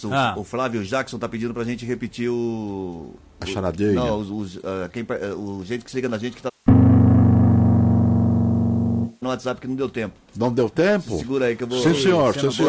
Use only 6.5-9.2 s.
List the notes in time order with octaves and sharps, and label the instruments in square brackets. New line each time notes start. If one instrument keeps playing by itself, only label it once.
[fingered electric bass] F#2 A#2 C4